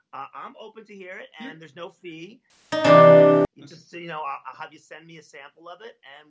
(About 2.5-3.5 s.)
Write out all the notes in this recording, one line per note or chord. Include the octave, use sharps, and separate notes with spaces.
D#4
C3 E3 D4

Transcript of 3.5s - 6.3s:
You just, you know, I'll, I'll have you send me a sample of it, and